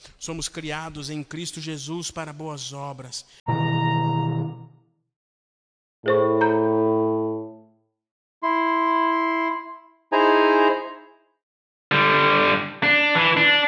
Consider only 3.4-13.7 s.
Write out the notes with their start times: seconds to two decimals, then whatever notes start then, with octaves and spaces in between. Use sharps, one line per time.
3.48 B2 D#3 E3 A#5
6.06 A2 G#4 C5 C#6
6.41 A#5 G6
8.43 E4 C6
10.12 D#4 E4 G#4 C5 G#5 A#5
11.92 D3 G3
12.83 D4
13.15 E3
13.37 D4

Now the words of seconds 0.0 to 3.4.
Somos criados em Cristo Jesus para boas obras,